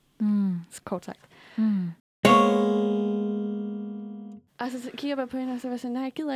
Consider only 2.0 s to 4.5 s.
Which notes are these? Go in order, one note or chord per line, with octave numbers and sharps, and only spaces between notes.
G#3 A#3 B3 C#5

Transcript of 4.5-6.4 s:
Og så kigger jeg bare på hende, og så var jeg sådan, nej, jeg gider